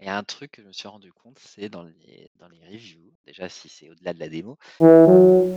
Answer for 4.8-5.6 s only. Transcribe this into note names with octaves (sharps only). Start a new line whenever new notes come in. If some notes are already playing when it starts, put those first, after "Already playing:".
Already playing: E3
F#3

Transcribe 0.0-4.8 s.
A un truc que je me suis rendu compte, c'est dans les dans les reviews, déjà si c'est au-delà de la démo,